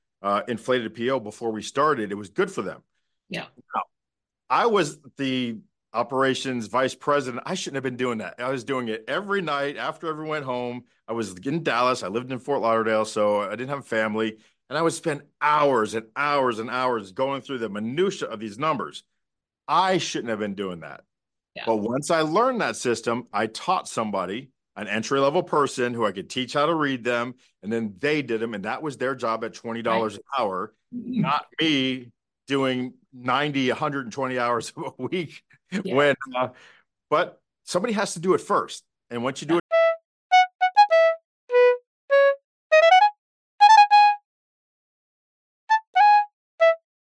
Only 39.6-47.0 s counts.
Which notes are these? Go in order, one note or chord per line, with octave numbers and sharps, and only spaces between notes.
E5
F#5
F#5
G#5
E5
B4
C#5
D#5
E5
F#5
G#5
G#5
A5
G#5
G#5
A5
F#5
G#5
E5